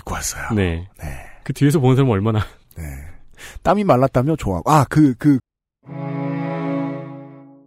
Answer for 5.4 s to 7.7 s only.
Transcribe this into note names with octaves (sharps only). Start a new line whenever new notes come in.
C#3 E3 C#4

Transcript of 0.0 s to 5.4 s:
입고 왔어요. 네. 네. 그 뒤에서 보는 사람은 얼마나. 네. 땀이 말랐다며 좋아하고 아그그